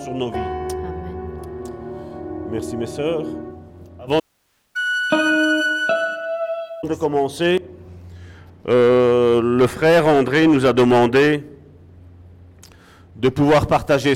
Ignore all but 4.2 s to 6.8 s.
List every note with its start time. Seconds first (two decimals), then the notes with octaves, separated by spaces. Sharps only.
4.76 F#6
5.12 D#4 D#5
5.89 E5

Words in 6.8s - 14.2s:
de commencer, euh, le frère André nous a demandé de pouvoir partager